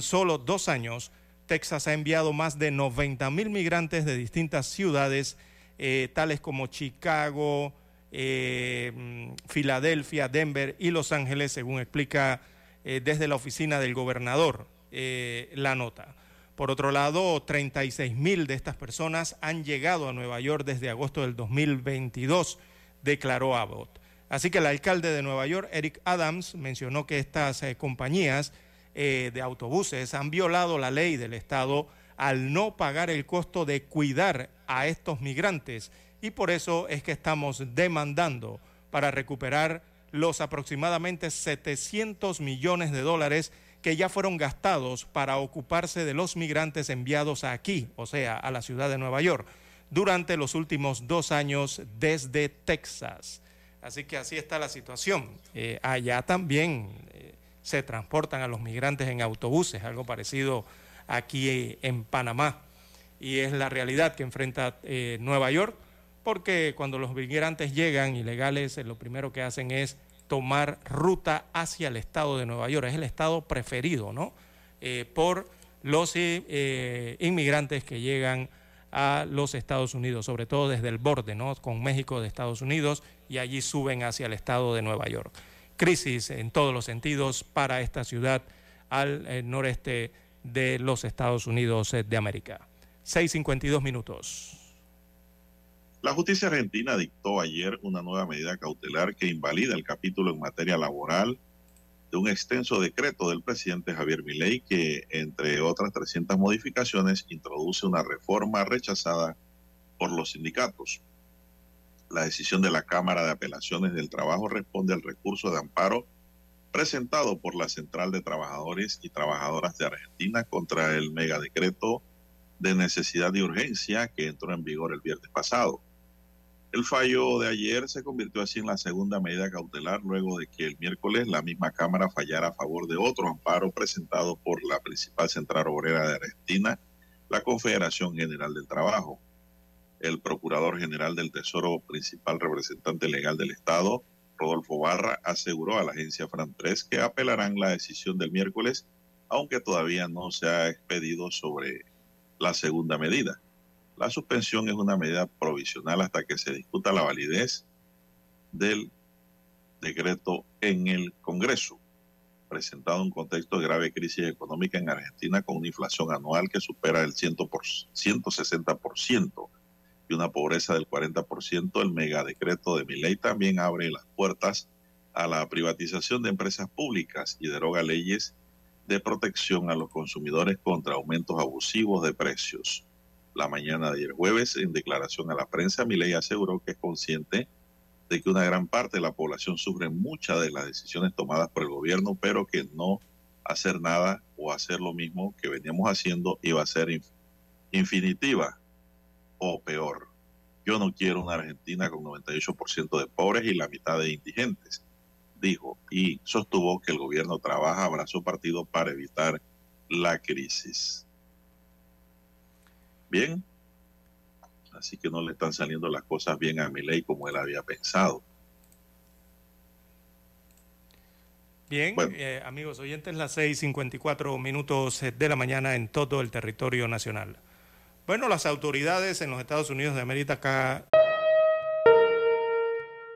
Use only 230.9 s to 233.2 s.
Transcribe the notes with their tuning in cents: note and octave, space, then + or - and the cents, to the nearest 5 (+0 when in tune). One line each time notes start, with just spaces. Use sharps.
D#5 +25
A#4 -25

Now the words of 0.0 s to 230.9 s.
solo dos años, Texas ha enviado más de 90 mil migrantes de distintas ciudades, eh, tales como Chicago, eh, mm, Filadelfia, Denver y Los Ángeles, según explica eh, desde la oficina del gobernador la nota. Por otro lado, 36 mil de estas personas han llegado a Nueva York desde agosto del 2022, declaró Abbott. Así que el alcalde de Nueva York, Eric Adams, mencionó que estas compañías eh, de autobuses han violado la ley del Estado al no pagar el costo de cuidar a estos migrantes y por eso es que estamos demandando para recuperar los aproximadamente 700 millones de dólares que ya fueron gastados para ocuparse de los migrantes enviados aquí, o sea, a la ciudad de Nueva York, durante los últimos dos años desde Texas. Así que así está la situación. Eh, allá también se transportan a los migrantes en autobuses, algo parecido aquí en Panamá. Y es la realidad que enfrenta eh, Nueva York, porque cuando los migrantes llegan ilegales, eh, lo primero que hacen es tomar ruta hacia el estado de Nueva York. Es el estado preferido, ¿no? Eh, por los inmigrantes que llegan a los Estados Unidos, sobre todo desde el borde, ¿no? Con México de Estados Unidos y allí suben hacia el estado de Nueva York crisis en todos los sentidos para esta ciudad al eh, noreste de los Estados Unidos eh, de América. 6.52 minutos. La justicia argentina dictó ayer una nueva medida cautelar que invalida el capítulo en materia laboral de un extenso decreto del presidente Javier Milei que, entre otras 300 modificaciones, introduce una reforma rechazada por los sindicatos. La decisión de la Cámara de Apelaciones del Trabajo responde al recurso de amparo presentado por la Central de Trabajadores y Trabajadoras de Argentina contra el megadecreto de necesidad y urgencia que entró en vigor el viernes pasado. El fallo de ayer se convirtió así en la segunda medida cautelar luego de que el miércoles la misma Cámara fallara a favor de otro amparo presentado por la principal central obrera de Argentina, la Confederación General del Trabajo el Procurador General del Tesoro, principal representante legal del Estado, Rodolfo Barra, aseguró a la agencia Fran 3 que apelarán la decisión del miércoles, aunque todavía no se ha expedido sobre la segunda medida. La suspensión es una medida provisional hasta que se discuta la validez del decreto en el Congreso, presentado en un contexto de grave crisis económica en Argentina con una inflación anual que supera el 100 por, 160% y una pobreza del 40%, el megadecreto de mi ley también abre las puertas a la privatización de empresas públicas y deroga leyes de protección a los consumidores contra aumentos abusivos de precios. La mañana de ayer jueves, en declaración a la prensa, ley aseguró que es consciente de que una gran parte de la población sufre muchas de las decisiones tomadas por el gobierno, pero que no hacer nada o hacer lo mismo que veníamos haciendo iba a ser infinitiva o peor. Yo no quiero una Argentina con 98% de pobres y la mitad de indigentes, dijo, y sostuvo que el gobierno trabaja abrazó partido para evitar la crisis. Bien, Así que no le están saliendo las cosas bien a Milei como él había pensado. Bien, eh, amigos oyentes, las 6:54 minutos de la mañana en todo el territorio nacional. Bueno, las autoridades en los Estados Unidos de América,